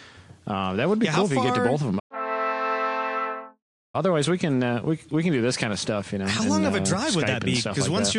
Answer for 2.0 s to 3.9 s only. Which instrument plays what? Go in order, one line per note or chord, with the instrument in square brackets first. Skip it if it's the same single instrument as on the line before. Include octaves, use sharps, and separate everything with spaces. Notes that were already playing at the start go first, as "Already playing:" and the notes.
[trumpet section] A3 C4 A4 E5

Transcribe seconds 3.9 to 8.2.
Otherwise, we can uh, we we can do this kind of stuff, you know. How and, long of a uh, drive would that be? Because like once that.